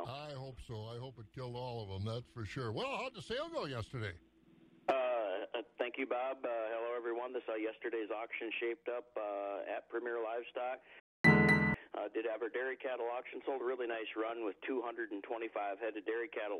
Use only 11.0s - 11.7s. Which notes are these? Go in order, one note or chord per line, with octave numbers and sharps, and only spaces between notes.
E2 D3 G#3 B6
B6